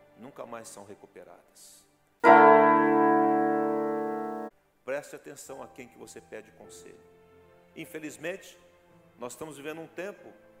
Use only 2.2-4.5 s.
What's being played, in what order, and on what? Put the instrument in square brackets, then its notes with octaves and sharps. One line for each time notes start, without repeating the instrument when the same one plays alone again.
[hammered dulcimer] D3 A3 E4 A#4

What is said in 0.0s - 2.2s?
nunca mais são recuperadas.